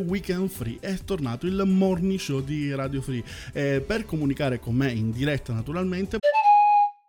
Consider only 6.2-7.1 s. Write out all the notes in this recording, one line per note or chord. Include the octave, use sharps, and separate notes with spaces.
D5
A5
G#5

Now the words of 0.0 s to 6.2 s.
Weekend Free, è tornato il morning show di Radio Free. E per comunicare con me in diretta naturalmente